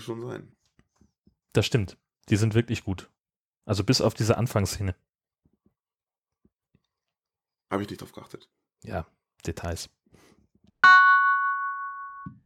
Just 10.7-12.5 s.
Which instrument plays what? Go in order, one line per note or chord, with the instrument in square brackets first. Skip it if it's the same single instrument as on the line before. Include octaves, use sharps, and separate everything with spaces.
[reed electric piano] C#6 F#6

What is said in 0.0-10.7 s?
schon sein. Das stimmt. Die sind wirklich gut. Also bis auf diese Anfangsszene. Habe ich nicht drauf geachtet. Ja, Details.